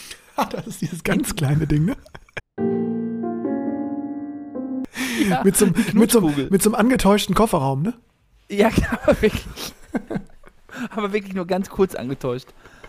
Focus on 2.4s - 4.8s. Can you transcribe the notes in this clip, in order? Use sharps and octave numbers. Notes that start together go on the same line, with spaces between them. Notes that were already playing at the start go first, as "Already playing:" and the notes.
A#2 F3 A3 G4
F4
C#4
D4
C4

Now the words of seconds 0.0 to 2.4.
das ist dieses ganz kleine Ding, ne?